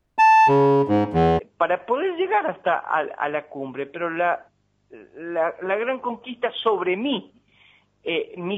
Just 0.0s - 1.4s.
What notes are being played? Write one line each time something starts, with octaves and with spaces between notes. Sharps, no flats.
A5
C#3
G#2
E2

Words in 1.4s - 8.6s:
para poder llegar hasta a, a la cumbre, pero la, la, la gran conquista sobre mí, eh, mi